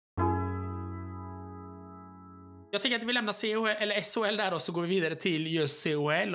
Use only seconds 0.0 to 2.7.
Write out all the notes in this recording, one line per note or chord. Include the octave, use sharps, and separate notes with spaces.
F#2 A3 E4 G#4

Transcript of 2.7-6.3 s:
Jag tänker att vi lämnar CHL, eller SHL där och så går vi vidare till just CHL.